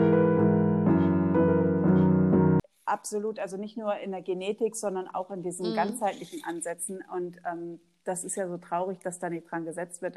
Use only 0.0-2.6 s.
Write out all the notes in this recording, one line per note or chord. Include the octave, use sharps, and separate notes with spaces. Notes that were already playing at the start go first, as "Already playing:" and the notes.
Already playing: G#2 E3 A#4
B4
G#2 E3 A#4
F#2 E3
F#2 E3 B4
A#4
B4
F#2 D#3 F#3
F#2 D#3 F#3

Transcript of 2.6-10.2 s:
absolut, also nicht nur in der Genetik, sondern auch in diesen mhm. ganzheitlichen Ansätzen. Und ähm, das ist ja so traurig, dass da nicht dran gesetzt wird.